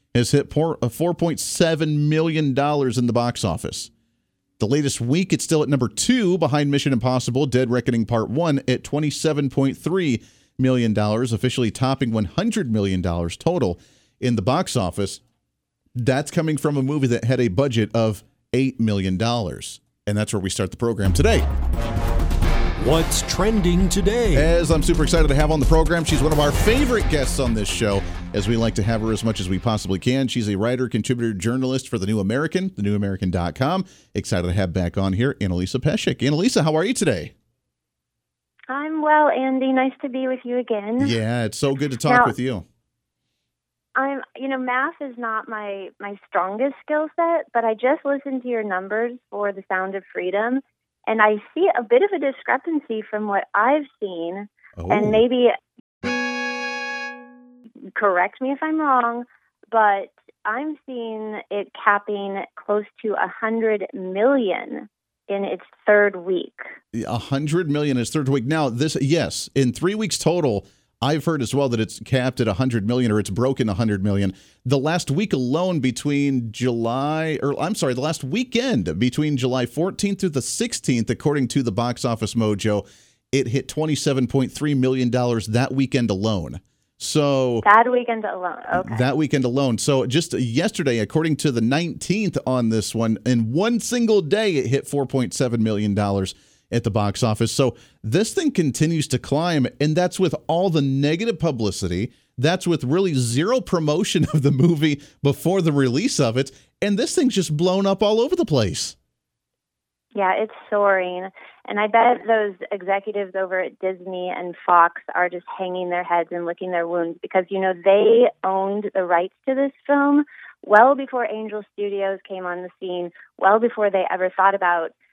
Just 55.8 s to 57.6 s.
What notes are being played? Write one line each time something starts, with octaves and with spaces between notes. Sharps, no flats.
B3 C#5 G#5